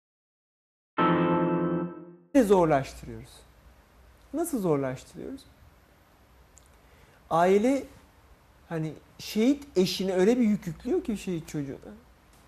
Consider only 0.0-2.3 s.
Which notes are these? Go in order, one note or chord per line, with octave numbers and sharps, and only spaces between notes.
E3 F3 C4 D#4 A4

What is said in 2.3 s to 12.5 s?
de zorlaştırıyoruz. Nasıl zorlaştırıyoruz? Aile hani şehit eşine öyle bir yük yüklüyor ki şehit çocuğuna.